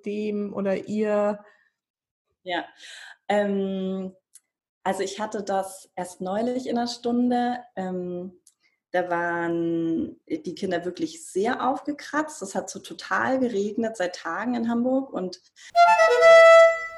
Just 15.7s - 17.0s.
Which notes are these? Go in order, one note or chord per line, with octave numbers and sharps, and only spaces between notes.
F5
A5
E5
B4
E5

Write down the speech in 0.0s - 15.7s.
dem oder ihr? Ja, ähm, also ich hatte das erst neulich in der Stunde. Ähm, da waren die Kinder wirklich sehr aufgekratzt. Es hat so total geregnet seit Tagen in Hamburg und